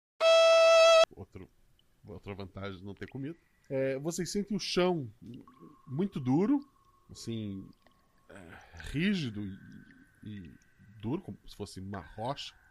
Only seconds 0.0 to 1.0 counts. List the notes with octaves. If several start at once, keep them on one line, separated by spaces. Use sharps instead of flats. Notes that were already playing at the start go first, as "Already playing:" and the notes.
E5